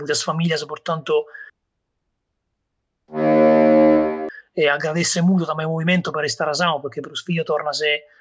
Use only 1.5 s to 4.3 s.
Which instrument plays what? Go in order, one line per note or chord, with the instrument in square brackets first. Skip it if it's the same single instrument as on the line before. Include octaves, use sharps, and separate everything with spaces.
[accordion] D#2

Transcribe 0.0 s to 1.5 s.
muitas famílias, portanto,